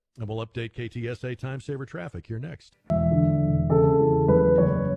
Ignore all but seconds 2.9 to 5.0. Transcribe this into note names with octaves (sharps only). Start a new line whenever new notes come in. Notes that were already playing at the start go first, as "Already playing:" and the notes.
Already playing: E1 E5
D3
E1
C#3 A4
E2
F#1 B4
F#1 C#5